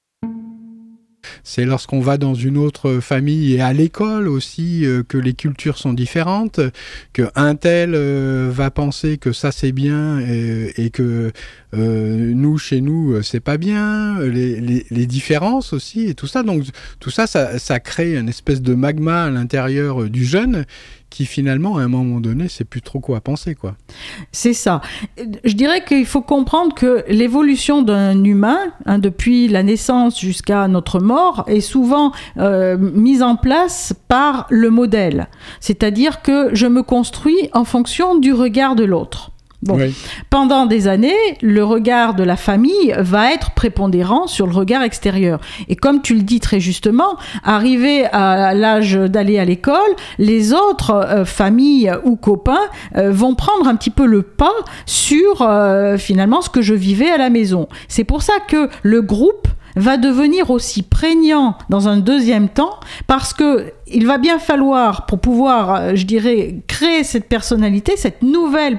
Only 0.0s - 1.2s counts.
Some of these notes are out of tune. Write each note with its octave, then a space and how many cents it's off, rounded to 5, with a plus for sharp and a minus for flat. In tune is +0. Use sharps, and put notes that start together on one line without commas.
A3 +40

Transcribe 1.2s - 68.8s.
C'est lorsqu'on va dans une autre famille et à l'école aussi que les cultures sont différentes, que un tel euh, va penser que ça c'est bien et, et que euh, nous chez nous c'est pas bien, les, différences aussi et tout ça. Donc tout ça, ça, ça crée une espèce de magma à l'intérieur du jeune qui finalement, à un moment donné, sait plus trop quoi penser, quoi. C'est ça. Je dirais qu'il faut comprendre que l'évolution d'un humain, hein, depuis la naissance jusqu'à notre mort, est souvent euh, mise en place par le modèle. C'est-à-dire que je me construis en fonction du regard de l'autre. Bon. Oui. Pendant des années, le regard de la famille va être prépondérant sur le regard extérieur. Et comme tu le dis très justement, arrivé à l'âge d'aller à l'école, les autres euh, familles ou copains euh, vont prendre un petit peu le pas sur euh, finalement ce que je vivais à la maison. C'est pour ça que le groupe va devenir aussi prégnant dans un deuxième temps parce que il va bien falloir, pour pouvoir, euh, je dirais, créer cette personnalité, cette nouvelle